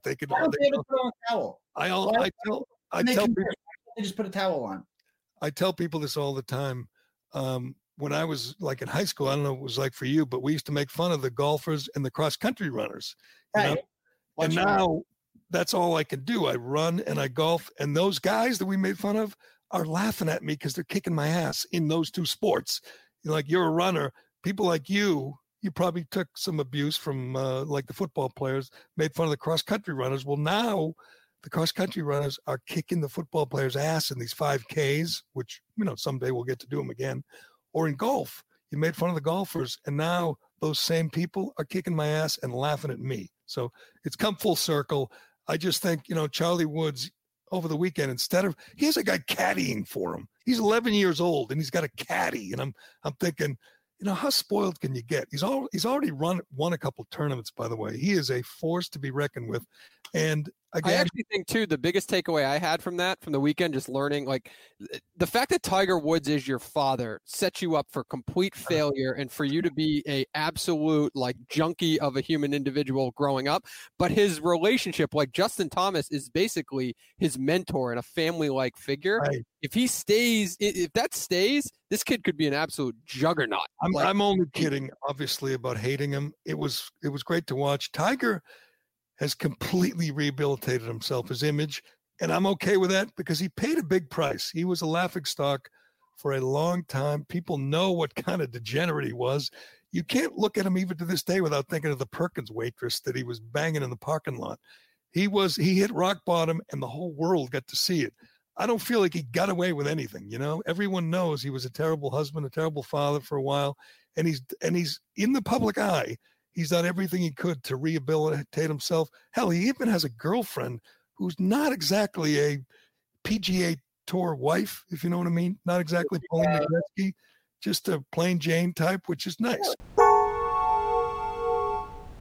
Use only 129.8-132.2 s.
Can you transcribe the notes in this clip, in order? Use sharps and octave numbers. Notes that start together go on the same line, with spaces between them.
G#4 A#4 F#5 A5 C#6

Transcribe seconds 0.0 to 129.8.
They could. Why don't They, they ever put a towel? I, all, I tell. I tell people. They just put a towel on. I tell people this all the time. Um, when I was like in high school, I don't know what it was like for you, but we used to make fun of the golfers and the cross country runners. know? And now that's all I can do. I run and I golf, and those guys that we made fun of are laughing at me because they're kicking my ass in those two sports. You're like you're a runner. People like you, you probably took some abuse from uh, like the football players, made fun of the cross country runners. Well, now the cross country runners are kicking the football players' ass in these five Ks, which you know someday we'll get to do them again. or in golf, you made fun of the golfers, and now those same people are kicking my ass and laughing at me. So it's come full circle. I just think, you know, Charlie Woods over the weekend, instead of he has a guy caddying for him. He's 11 years old and he's got a caddy, and I'm I'm thinking, you know, how spoiled can you get? He's all he's already run won a couple tournaments, by the way. He is a force to be reckoned with, and again, I actually think too the biggest takeaway I had from that from the weekend, just learning like the fact that Tiger Woods is your father sets you up for complete Uh-huh. failure and for you to be a absolute like junkie of a human individual growing up. But his relationship, like Justin Thomas, is basically his mentor and a family like figure. Right. If he stays, if that stays, this kid could be an absolute juggernaut. I'm, Like, I'm only kidding, obviously, about hating him. It was it was great to watch. Tiger has completely rehabilitated himself, his image, and I'm okay with that because he paid a big price. He was a laughing stock for a long time. People know what kind of degenerate he was. You can't look at him even to this day without thinking of the Perkins waitress that he was banging in the parking lot. He was he hit rock bottom, and the whole world got to see it. I don't feel like he got away with anything. You know, everyone knows he was a terrible husband, a terrible father for a while, and he's and he's in the public eye. He's done everything he could to rehabilitate himself. Hell, he even has a girlfriend who's not exactly a PGA Tour wife, if you know what I mean. Not exactly Paulina Gretzky, just a plain Jane type, which is nice.